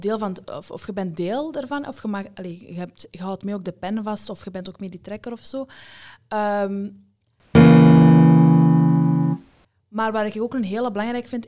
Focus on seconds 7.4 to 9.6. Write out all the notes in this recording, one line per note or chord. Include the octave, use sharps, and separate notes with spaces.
C#3 E3 A#3